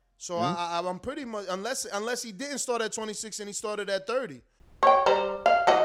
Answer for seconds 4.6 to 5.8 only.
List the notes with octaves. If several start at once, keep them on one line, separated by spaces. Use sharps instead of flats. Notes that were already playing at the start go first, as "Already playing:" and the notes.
C#5 G5
G3 C5 A#5
F5
E3 F#4 D#5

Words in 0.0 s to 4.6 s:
So I, hmm. I, I'm pretty much unless unless he didn't start at 26 and he started at 30.